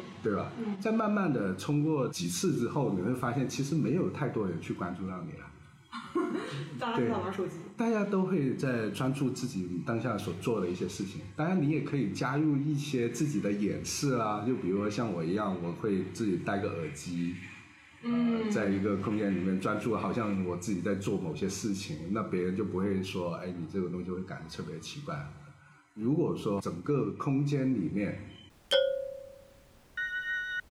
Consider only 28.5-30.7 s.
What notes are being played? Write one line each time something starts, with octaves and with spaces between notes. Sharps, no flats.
C5 C#5 G7
F#6 A#6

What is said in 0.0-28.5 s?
对吧？嗯。在慢慢的冲过几次之后，你会发现其实没有太多人去关注到你了，大家都在玩手机。大家都会在专注自己当下所做的一些事情。当然，你也可以加入一些自己的演示啊，就比如说像我一样，我会自己戴个耳机，呃，在一个空间里面专注，好像我自己在做某些事情，那别人就不会说，哎，你这个东西会感觉特别奇怪。如果说整个空间里面，